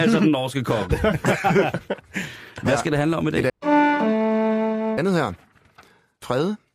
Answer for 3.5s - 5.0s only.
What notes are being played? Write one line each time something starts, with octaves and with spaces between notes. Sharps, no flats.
D4
A3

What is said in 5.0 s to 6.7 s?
andet her. Frede.